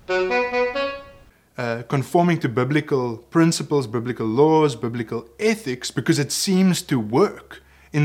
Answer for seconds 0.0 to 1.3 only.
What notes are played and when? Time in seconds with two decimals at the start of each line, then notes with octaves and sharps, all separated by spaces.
0.09 F#3
0.31 B3
0.53 B3
0.75 C#4